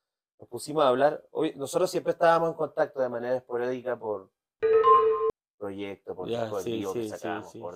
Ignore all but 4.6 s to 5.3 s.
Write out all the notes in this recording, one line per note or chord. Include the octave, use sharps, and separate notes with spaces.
A4
A#4
C6
A4